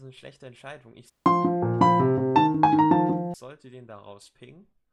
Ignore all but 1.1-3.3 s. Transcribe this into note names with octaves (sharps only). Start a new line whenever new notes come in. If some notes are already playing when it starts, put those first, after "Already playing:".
F3 C6
F3
A#2
F3 B5
C3
C3
D#3 A5
D#3
G#5
D#3
A#5
F3 A5
F3